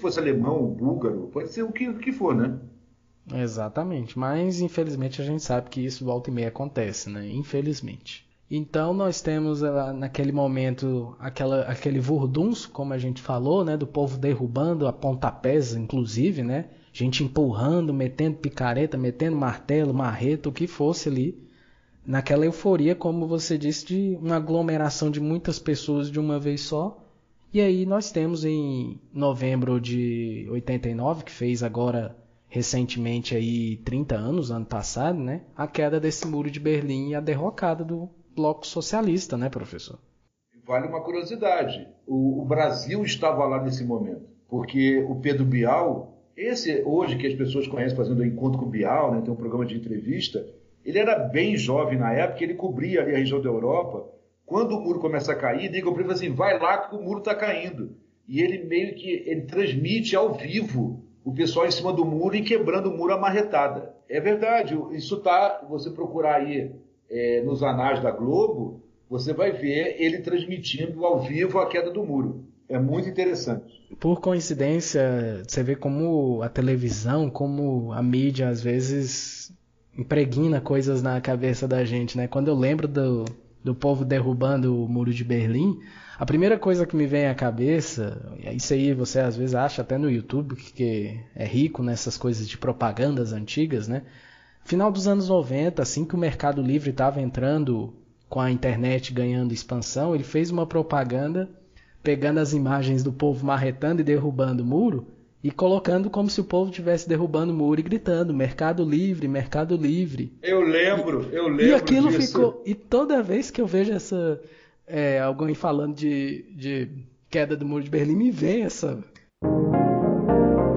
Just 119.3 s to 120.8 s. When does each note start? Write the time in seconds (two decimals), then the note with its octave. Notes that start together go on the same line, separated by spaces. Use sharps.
119.42 F2 C3 D#3 G#3
119.71 B2 G#3 C#4 F4
120.00 D#2 D3 F3 G#3
120.28 C2 C3 F3 A#3 D4
120.57 C3 F3 G#3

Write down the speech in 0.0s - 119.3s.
fosse alemão, búlgaro, pode ser o que, o que for, né? Exatamente, mas infelizmente a gente sabe que isso volta e meia acontece, né? Infelizmente. Então nós temos naquele momento aquela, aquele vurdunço, como a gente falou, né, do povo derrubando a pontapés, inclusive, né, gente empurrando, metendo picareta, metendo martelo, marreta, o que fosse ali, naquela euforia, como você disse, de uma aglomeração de muitas pessoas de uma vez só. E aí nós temos em novembro de 89, que fez agora recentemente aí 30 anos, ano passado, né, a queda desse muro de Berlim e a derrocada do bloco socialista, né, professor? Vale uma curiosidade. O, o Brasil estava lá nesse momento, porque o Pedro Bial, esse hoje que as pessoas conhecem fazendo o encontro com o Bial, né, tem um programa de entrevista, ele era bem jovem na época, ele cobria ali a região da Europa. Quando o muro começa a cair, ligam para ele assim, vai lá que o muro está caindo. E ele meio que ele transmite ao vivo o pessoal em cima do muro e quebrando o muro amarretada. É verdade, isso tá, você procurar aí é, nos anais da Globo, você vai ver ele transmitindo ao vivo a queda do muro. É muito interessante. Por coincidência, você vê como a televisão, como a mídia às vezes impregna coisas na cabeça da gente, né? Quando eu lembro do, do povo derrubando o muro de Berlim, a primeira coisa que me vem à cabeça, isso aí você às vezes acha até no YouTube, que é rico nessas coisas de propagandas antigas, né? Final dos anos 90, assim que o Mercado Livre estava entrando com a internet ganhando expansão, ele fez uma propaganda pegando as imagens do povo marretando e derrubando o muro e colocando como se o povo estivesse derrubando o muro e gritando Mercado Livre, Mercado Livre. Eu lembro, eu lembro. E aquilo disso. ficou. E toda vez que eu vejo essa. É, alguém falando de, de queda do muro de Berlim, me vem essa